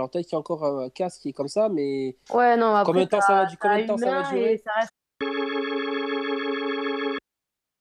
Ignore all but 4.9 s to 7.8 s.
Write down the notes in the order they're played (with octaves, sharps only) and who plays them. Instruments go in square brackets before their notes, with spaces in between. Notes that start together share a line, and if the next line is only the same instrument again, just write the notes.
[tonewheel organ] C#4 G#4 A4 C#6